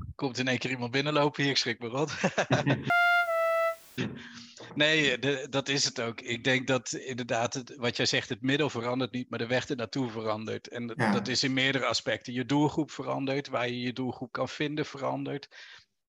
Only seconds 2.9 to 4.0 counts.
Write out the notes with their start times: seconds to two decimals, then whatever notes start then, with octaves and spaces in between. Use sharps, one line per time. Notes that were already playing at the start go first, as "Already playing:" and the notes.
Already playing: F5
3.27 E5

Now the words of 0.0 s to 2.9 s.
Komt in één keer iemand binnenlopen hier, ik schrik me rot.